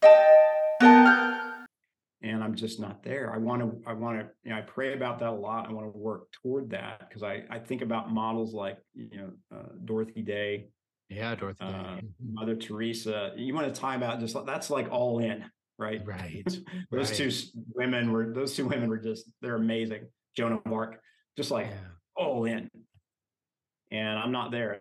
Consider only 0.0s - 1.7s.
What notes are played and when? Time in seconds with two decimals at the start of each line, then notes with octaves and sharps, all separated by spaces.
0.02 D#5 G5 A5
0.80 B3 A#4 G5 A5
1.05 F6 G6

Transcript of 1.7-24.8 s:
and I'm just not there. I want to. I want to. You know, I pray about that a lot. I want to work toward that because I I think about models like you know uh, Dorothy Day. Yeah, Dorothy uh, Mother Teresa. You want to time out just that's like all in right? Right. those right. two women were those two women were just they're amazing. Joan of Arc, just like yeah. all in. And I'm not there.